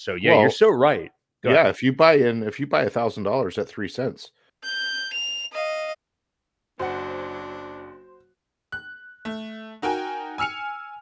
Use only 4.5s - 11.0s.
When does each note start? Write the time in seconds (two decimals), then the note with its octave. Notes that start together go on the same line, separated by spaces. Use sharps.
4.64 G6
5.13 F7
5.53 D#5 F5
6.79 F#1 F#3 D4 F#4 C5 F#5
8.72 F#6
9.25 A3
9.82 D#4 F#4 A#4 G5 G#5
10.38 G#5 E6 F6 C#7 F7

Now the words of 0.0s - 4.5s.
So yeah, well, you're so right. Go yeah, ahead. if you buy in, if you buy a thousand dollars at three cents,